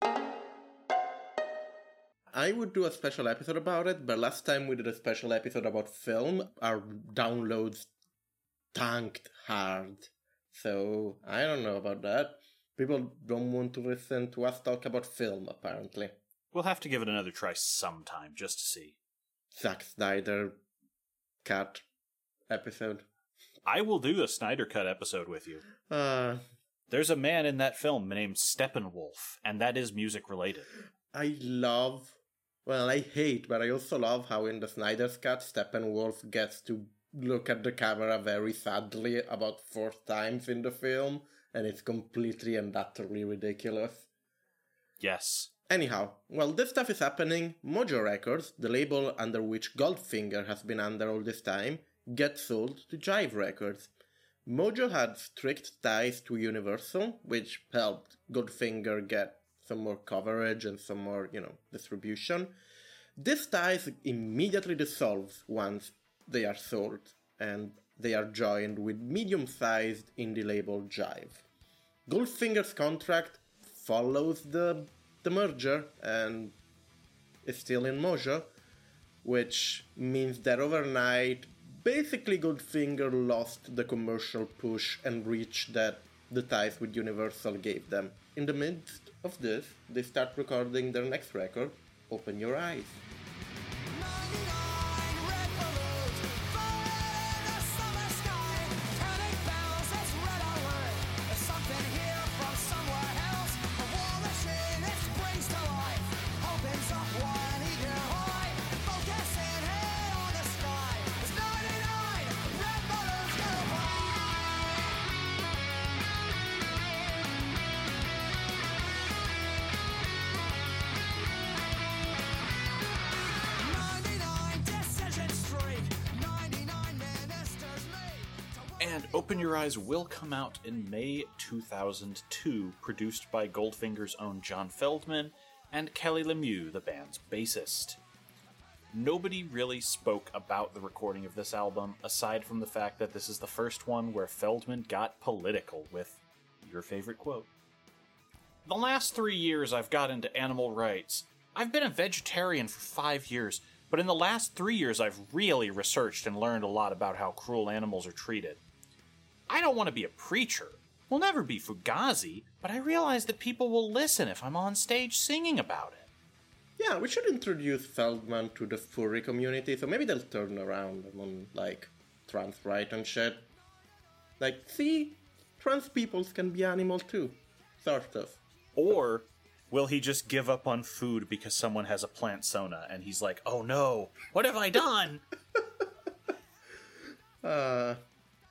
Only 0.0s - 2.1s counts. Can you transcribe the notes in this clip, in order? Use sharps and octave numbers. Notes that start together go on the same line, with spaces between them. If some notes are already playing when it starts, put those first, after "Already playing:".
A#3 G#4
C#4
C5 F5 F#5
D#5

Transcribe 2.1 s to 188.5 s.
I would do a special episode about it, but last time we did a special episode about film, our downloads tanked hard. So I don't know about that. People don't want to listen to us talk about film, apparently. We'll have to give it another try sometime just to see. Zack Snyder Cut episode. I will do a Snyder Cut episode with you. Uh, There's a man in that film named Steppenwolf, and that is music related. I love, well, I hate, but I also love how in the Snyder's Cut, Steppenwolf gets to look at the camera very sadly about four times in the film, and it's completely and utterly ridiculous. Yes. Anyhow, while this stuff is happening, Mojo Records, the label under which Goldfinger has been under all this time, gets sold to Jive Records. Mojo had strict ties to Universal, which helped Goldfinger get some more coverage and some more, you know, distribution. This ties immediately dissolves once they are sold, and they are joined with medium-sized indie label Jive. Goldfinger's contract follows the the merger and is still in Mojo, which means that overnight, basically Goldfinger lost the commercial push and reach that the ties with Universal gave them. In the midst of this, they start recording their next record, Open Your Eyes. Will come out in May 2002, produced by Goldfinger's own John Feldmann and Kelly Lemieux, the band's bassist. Nobody really spoke about the recording of this album, aside from the fact that this is the first one where Feldmann got political with your favorite quote. The last three years I've got into animal rights. I've been a vegetarian for five years, but in the last three years I've really researched and learned a lot about how cruel animals are treated. I don't want to be a preacher. We'll never be Fugazi, but I realize that people will listen if I'm on stage singing about it. Yeah, we should introduce Feldmann to the furry community, so maybe they'll turn around on, like, trans right and shit. Like, see, trans peoples can be animals too. Sort of. Or will he just give up on food because someone has a plant sona and he's like, oh no, what have I done? Uh,